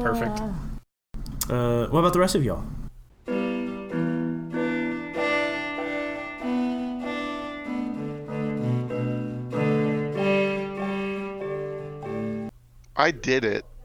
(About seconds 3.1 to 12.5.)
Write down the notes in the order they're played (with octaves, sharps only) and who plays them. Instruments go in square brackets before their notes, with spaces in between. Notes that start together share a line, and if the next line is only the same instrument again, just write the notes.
[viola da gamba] G3 [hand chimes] B3 E4 B4
[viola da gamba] E3 [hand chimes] B3 E4 B4
[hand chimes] B3 E4 B4 [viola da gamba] D4
[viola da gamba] D4 [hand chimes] E4 B4 E5 G5
[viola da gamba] D4 [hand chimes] E4 B4 E5 G5
[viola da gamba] B3 [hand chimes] E4 B4 E5 G5
[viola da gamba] D4 [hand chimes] E4 B4 E5 G5
[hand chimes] A3 D4 B4 [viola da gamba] B3
[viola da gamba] D3
[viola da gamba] D3 [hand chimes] A3 D4 B4
[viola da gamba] B2
[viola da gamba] B2 [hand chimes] A3 D4 B4
[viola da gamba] D3 [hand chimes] A3 D4 B4
[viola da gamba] G3 [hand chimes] G4 D5 G5
[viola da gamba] G3 [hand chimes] G4 D5 G5
[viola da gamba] D3 [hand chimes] G4 D5 G5
[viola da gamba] A2 [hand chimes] G4 D5 G5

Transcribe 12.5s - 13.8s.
I did it.